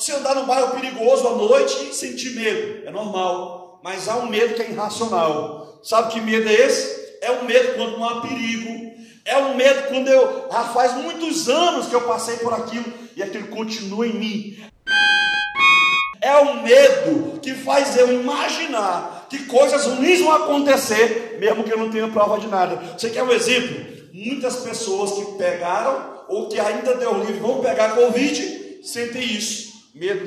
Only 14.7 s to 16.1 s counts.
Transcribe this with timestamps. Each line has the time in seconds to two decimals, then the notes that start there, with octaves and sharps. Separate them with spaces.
14.88 G#5 G6
15.57 C#6 D#6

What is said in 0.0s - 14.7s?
Você andar no bairro perigoso à noite e sentir medo, é normal. Mas há um medo que é irracional. Sabe que medo é esse? É um medo quando não há perigo. É um medo quando eu. Já faz muitos anos que eu passei por aquilo e aquilo continua em mim.